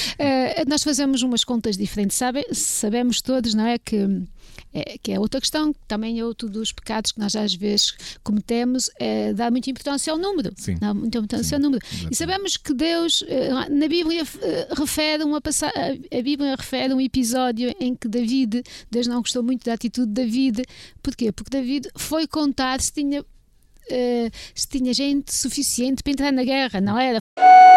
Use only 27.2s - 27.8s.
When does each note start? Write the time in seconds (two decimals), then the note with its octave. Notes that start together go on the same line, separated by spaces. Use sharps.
27.41 F#5